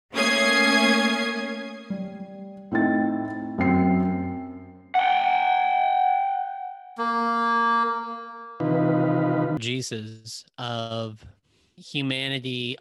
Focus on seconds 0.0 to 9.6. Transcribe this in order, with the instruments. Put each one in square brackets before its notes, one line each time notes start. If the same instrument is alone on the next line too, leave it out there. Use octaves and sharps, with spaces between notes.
[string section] A3 A#3 C#4 D#6 G#6 C7
[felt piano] G3
A2 C4 D#4 A6
F#2 C4 C7
[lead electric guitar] F#5 G5
[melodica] A#3
[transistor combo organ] C3 D#3 E3 D#4 F4 B4